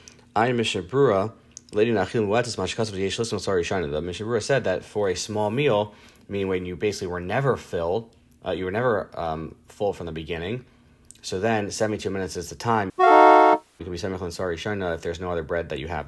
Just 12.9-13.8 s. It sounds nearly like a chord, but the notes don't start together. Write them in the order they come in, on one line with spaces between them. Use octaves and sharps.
F#4 F5 A4 D#4